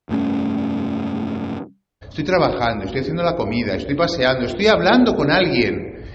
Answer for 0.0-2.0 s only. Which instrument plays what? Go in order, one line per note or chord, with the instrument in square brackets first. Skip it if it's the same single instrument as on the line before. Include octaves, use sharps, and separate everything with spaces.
[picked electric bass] F1 G2 A3 C#4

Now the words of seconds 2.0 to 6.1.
Estoy trabajando, estoy haciendo la comida, estoy paseando, estoy hablando con alguien.